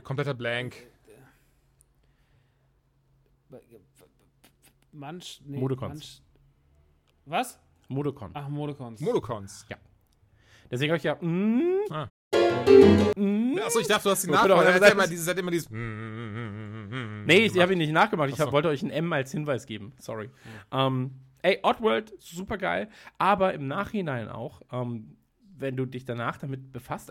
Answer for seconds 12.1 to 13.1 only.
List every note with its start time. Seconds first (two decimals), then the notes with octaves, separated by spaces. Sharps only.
12.33 F4 A#4 C#5 D5 E5 F5
12.50 B2
12.66 C4 C#4 G4 A4
12.81 F#2 E3 G#3 A#3 E4
12.98 G#4 A#4 D5